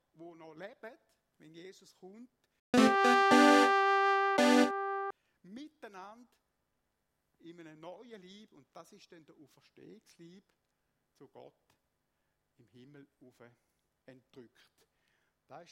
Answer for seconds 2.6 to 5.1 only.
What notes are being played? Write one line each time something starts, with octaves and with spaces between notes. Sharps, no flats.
B3
A3 C4 G4
B3
B3 D4
B3 D4 G4